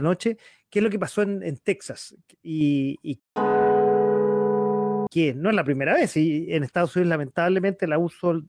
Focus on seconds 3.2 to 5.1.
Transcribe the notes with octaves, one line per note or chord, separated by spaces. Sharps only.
D3 G#3 B3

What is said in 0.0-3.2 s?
noche, qué es lo que pasó en, Texas y,